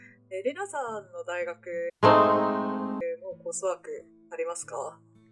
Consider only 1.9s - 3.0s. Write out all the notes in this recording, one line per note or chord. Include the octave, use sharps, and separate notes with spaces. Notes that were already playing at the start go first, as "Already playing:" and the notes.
G#3 A3 C4 D#4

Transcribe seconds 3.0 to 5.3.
もコースワークありますか？